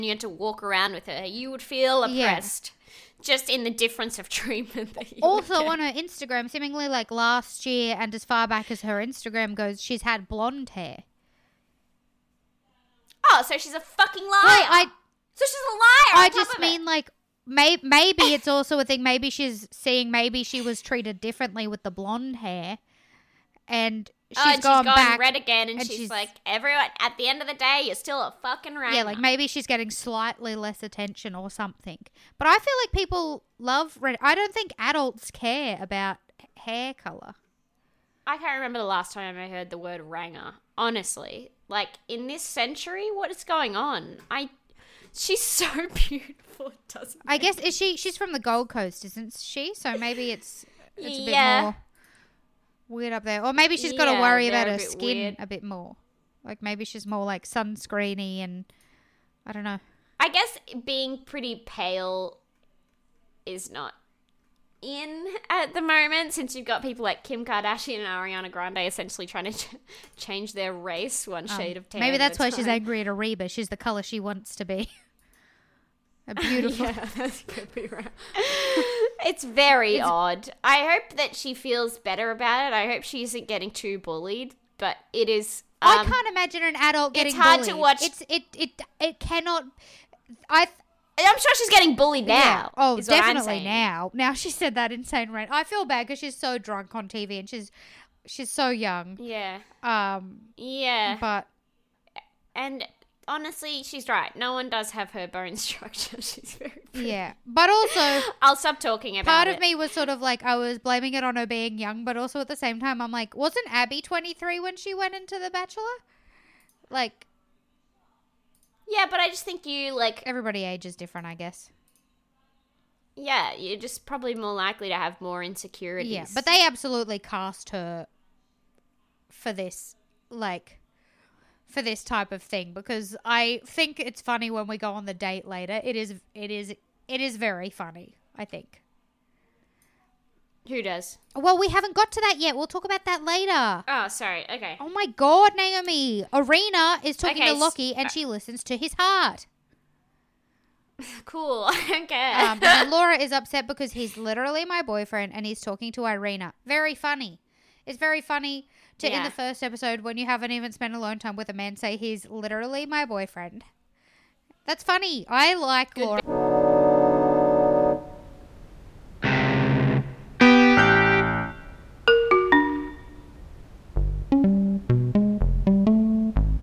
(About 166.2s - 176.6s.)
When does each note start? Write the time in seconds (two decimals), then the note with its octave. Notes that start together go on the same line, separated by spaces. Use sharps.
166.26 D3 F#3 B3 D4 D#4
169.24 C#2 C3
170.41 B3 G4 G5
170.77 A1 F#6 G6
172.08 A#4
172.31 F#4
172.52 D4
173.96 G1
174.32 C#4
174.44 G3
174.90 B2
175.15 G#3
175.41 F1
175.67 G3
175.87 A3
176.36 G#1